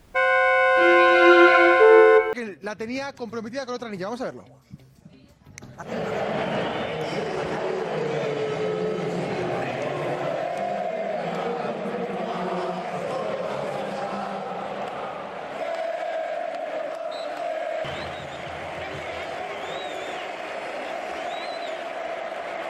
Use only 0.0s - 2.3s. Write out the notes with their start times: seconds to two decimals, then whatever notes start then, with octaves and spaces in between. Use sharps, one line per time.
0.15 C5 F#5
0.78 F4
1.80 A4